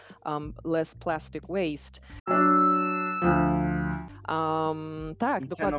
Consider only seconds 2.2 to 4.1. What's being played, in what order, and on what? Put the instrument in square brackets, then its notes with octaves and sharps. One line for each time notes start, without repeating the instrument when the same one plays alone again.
[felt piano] F#3 D4 [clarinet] E6
[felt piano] D2 F3